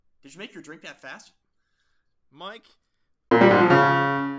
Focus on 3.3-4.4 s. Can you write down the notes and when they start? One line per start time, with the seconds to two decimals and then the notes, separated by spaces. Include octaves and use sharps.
3.31 A#2
3.41 G3
3.51 G#2
3.60 F3
3.70 C#3